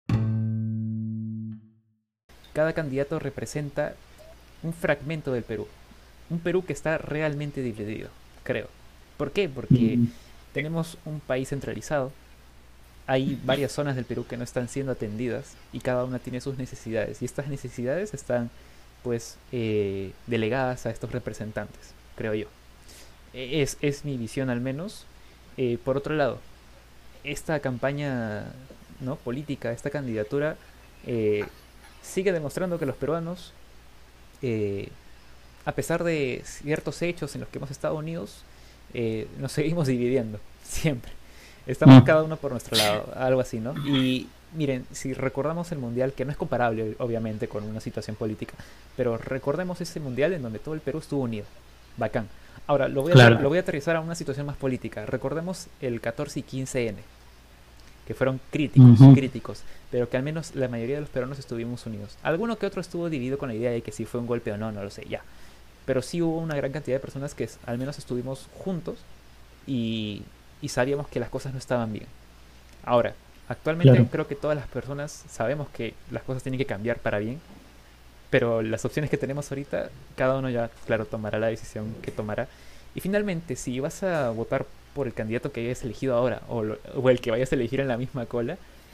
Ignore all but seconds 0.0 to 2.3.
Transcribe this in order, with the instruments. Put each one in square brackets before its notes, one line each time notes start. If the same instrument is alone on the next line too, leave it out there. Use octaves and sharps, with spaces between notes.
[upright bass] A2 A3